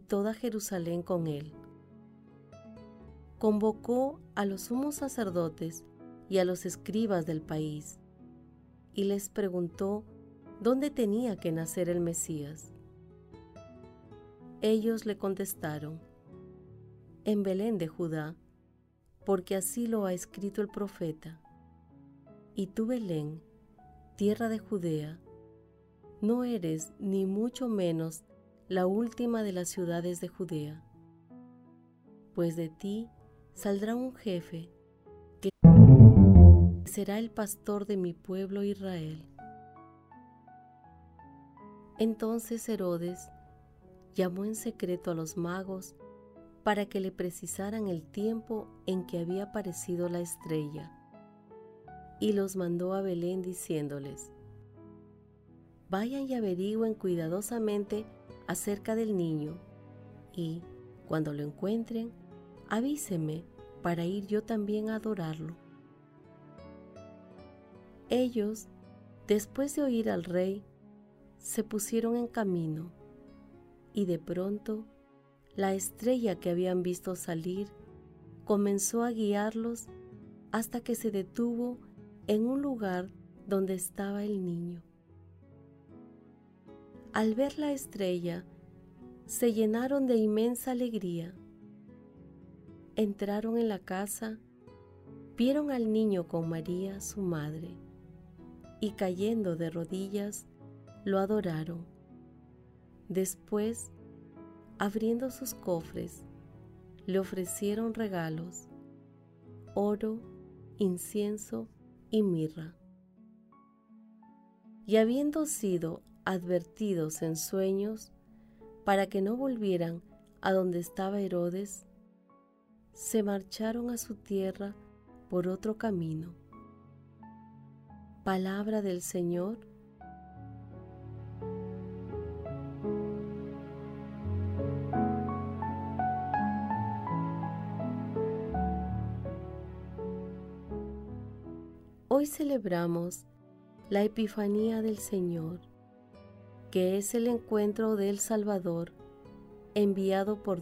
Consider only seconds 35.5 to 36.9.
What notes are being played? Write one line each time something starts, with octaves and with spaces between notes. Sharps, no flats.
E3
A2
C3
A2
G2
F2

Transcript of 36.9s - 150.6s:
será el pastor de mi pueblo Israel. Entonces Herodes llamó en secreto a los magos para que le precisaran el tiempo en que había aparecido la estrella, y los mandó a Belén diciéndoles, vayan y averigüen cuidadosamente acerca del niño y, cuando lo encuentren, avíseme para ir yo también a adorarlo. Ellos, después de oír al rey, se pusieron en camino y de pronto la estrella que habían visto salir comenzó a guiarlos hasta que se detuvo en un lugar donde estaba el niño. Al ver la estrella, se llenaron de inmensa alegría. Entraron en la casa, vieron al niño con María, su madre, y cayendo de rodillas, lo adoraron. Después, abriendo sus cofres, le ofrecieron regalos, oro, incienso y mirra. Y habiendo sido advertidos en sueños para que no volvieran a donde estaba Herodes, se marcharon a su tierra por otro camino. Palabra del Señor. Hoy celebramos la Epifanía del Señor que es el encuentro del Salvador enviado por